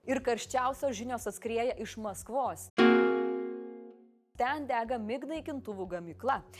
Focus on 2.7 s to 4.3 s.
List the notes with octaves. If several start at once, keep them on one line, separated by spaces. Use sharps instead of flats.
A#3 C4 F#4 G#4